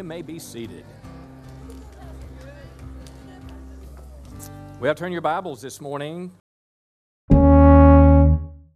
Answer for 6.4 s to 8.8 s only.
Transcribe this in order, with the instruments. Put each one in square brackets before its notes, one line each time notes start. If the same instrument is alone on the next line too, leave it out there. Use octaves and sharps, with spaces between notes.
[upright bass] D#2 [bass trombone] C#4